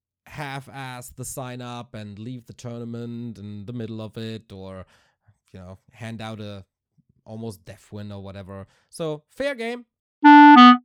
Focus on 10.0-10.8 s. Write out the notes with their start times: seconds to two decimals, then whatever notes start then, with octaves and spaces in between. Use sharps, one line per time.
10.25 D4
10.56 B3